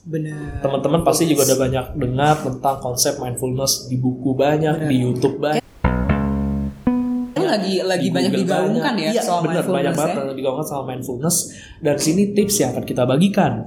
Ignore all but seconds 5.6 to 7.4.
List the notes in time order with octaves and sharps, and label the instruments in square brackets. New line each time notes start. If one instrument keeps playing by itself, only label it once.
[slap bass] B1
C#2
B3